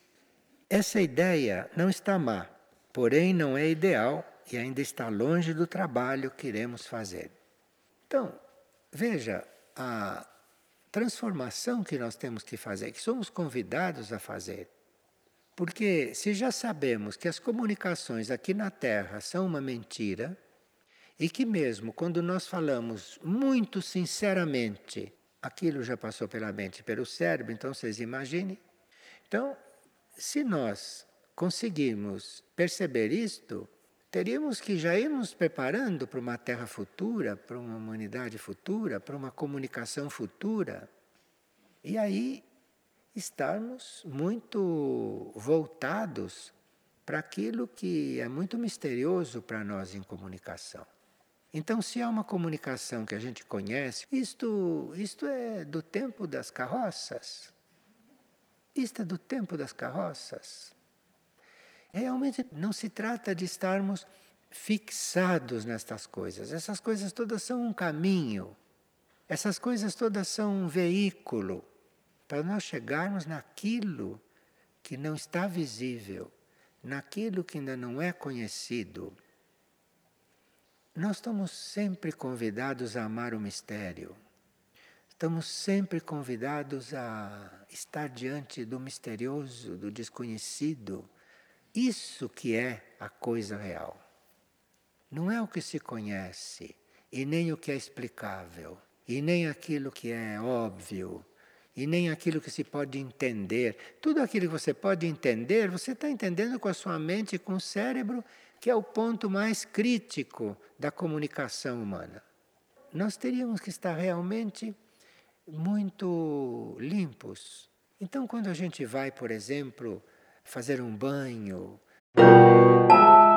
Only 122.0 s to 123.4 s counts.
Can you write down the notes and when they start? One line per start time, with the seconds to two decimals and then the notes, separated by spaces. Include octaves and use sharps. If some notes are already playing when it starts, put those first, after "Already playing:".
122.17 B2 G3 F4 A#4 G5 G6
122.90 G#3 E5 A5 A#5